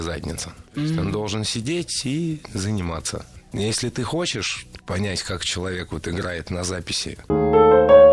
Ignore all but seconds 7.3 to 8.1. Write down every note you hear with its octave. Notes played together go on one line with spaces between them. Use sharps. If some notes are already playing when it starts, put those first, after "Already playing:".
Already playing: D#2 D#3 A3 G#4
A4
C5
C#5